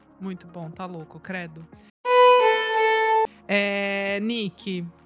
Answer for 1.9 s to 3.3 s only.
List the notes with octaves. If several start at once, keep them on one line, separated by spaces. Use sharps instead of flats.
B4
A4
A4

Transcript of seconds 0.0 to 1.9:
muito bom, tá louco, credo.